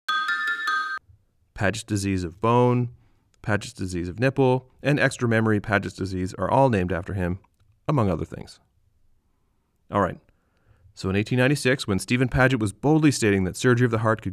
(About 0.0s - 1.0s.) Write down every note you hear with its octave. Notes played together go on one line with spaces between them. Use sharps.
D#6 G6
F6 A6
F6 A6
D#6 G6